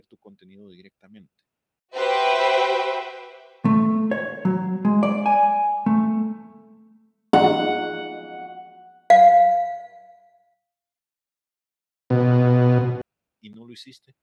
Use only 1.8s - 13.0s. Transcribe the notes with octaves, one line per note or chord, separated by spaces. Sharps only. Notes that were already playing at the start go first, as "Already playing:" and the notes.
F#4 G4 B4 C5 E5 G5
A3
C#5
F#3
G#3
D5
G#5
A3
F#5
F5
B2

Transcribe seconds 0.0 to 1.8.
tu contenido directamente.